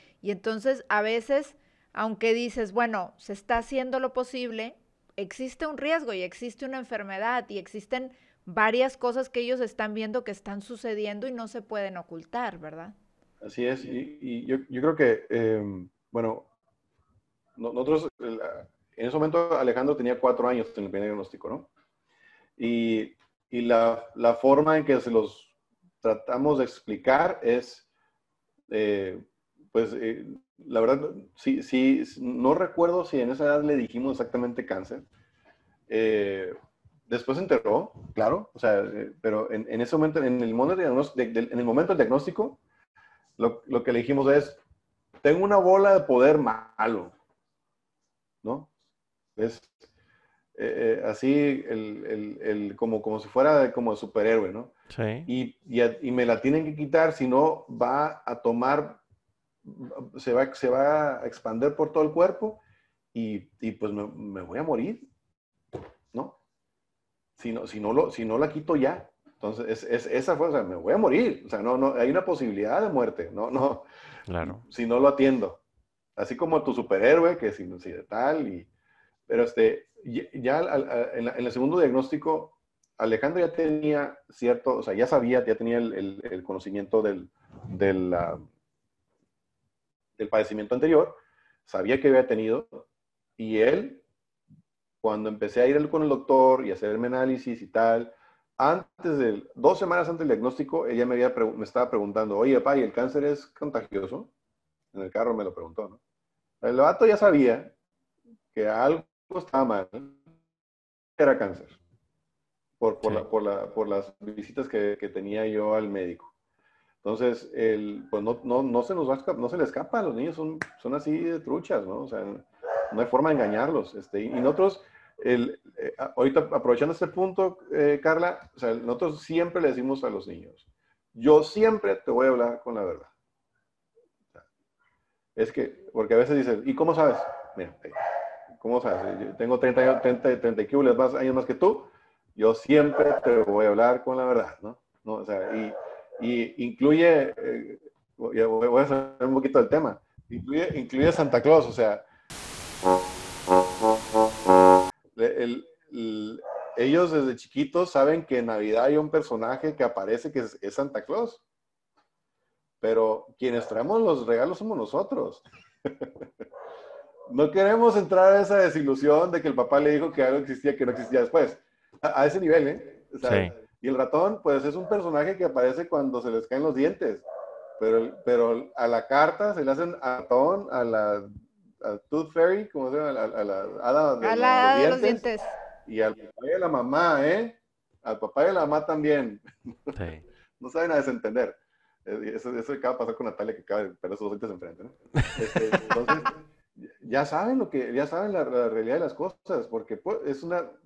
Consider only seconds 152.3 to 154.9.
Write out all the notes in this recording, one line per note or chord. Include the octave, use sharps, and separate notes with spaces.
F#2
F#2
A2
A2
F#2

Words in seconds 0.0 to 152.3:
y entonces a veces, aunque dices, bueno, se está haciendo lo posible, existe un riesgo y existe una enfermedad y existen varias cosas que ellos están viendo que están sucediendo y no se pueden ocultar, ¿verdad? Así es, y, yo, creo que, em, bueno, nosotros en ese momento Alejandro tenía cuatro años en el primer diagnóstico, ¿no? Y, y la, la, forma en que se los tratamos de explicar es, eh, pues, eh, la verdad, sí, sí, no recuerdo si en esa edad le dijimos exactamente cáncer. Eh, después se enteró, claro, o sea, pero en, en, ese momento, en el, momento en el momento del diagnóstico, lo, lo que le dijimos es, tengo una bola de poder malo, ¿no? Es eh, eh, así, el, como, como si fuera como superhéroe, ¿no? Sí. Y, y, me la tienen que quitar, si no va a tomar, se va, se va a expander por todo el cuerpo y, y pues me, me, voy a morir, ¿no? Si no, si no, lo, si no la quito ya. Entonces, es, es esa fue, o sea, me voy a morir. O sea, no, no, hay una posibilidad de muerte, ¿no? no claro. Si no lo atiendo. Así como tu superhéroe, que si, si de tal y pero este, ya en, el segundo diagnóstico, Alejandro ya tenía cierto, o sea, ya sabía, ya tenía el, conocimiento del, del, del padecimiento anterior, sabía que había tenido, y él, cuando empecé a ir con el doctor y hacerme análisis y tal, antes del, dos semanas antes del diagnóstico, ella me, había, me estaba preguntando, oye, papá, ¿y el cáncer es contagioso? En el carro me lo preguntó, ¿no? El vato ya sabía que algo estaba mal, era cáncer, por, por, la, por, la, por las visitas que, que, tenía yo al médico. Entonces, el, pues no, no, no, se nos va no se le escapa, los niños son, son así de truchas, ¿no? O sea, no hay forma de engañarlos. Este, y nosotros, el, eh, ahorita aprovechando este punto, eh, Carla, nosotros siempre le decimos a los niños, yo siempre te voy a hablar con la verdad. Es que, porque a veces dicen, ¿y cómo sabes? Mira, ¿cómo sabes? Yo tengo 30 años, 30, 30 más, años más que tú, yo siempre te voy a hablar con la verdad, ¿no? ¿No? O sea, y, y incluye, eh, voy a hacer un poquito del tema, incluye, incluye Santa Claus, o sea,